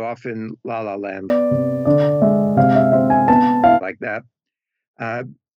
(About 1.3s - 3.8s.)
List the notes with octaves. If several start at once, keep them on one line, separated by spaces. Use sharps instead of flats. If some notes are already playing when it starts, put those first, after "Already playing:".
Already playing: B3 D5
C3
D3 D5
G#3 E5
C3 F5
E5
C4 E5
G#5
B3 A5
E4 F5